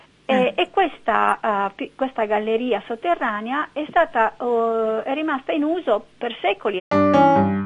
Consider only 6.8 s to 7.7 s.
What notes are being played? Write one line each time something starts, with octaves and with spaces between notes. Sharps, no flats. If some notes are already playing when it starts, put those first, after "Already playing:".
G2 D4
E3 C#4
G2